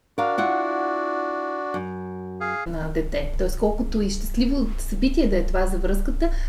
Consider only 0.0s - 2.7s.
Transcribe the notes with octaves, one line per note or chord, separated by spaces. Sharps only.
D4 F#4 A#4 F5
E4 F4 F#5
F#2
G#4 F5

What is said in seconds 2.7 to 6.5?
на дете. Тоест, колкото и щастливо събитие да е това за връзката,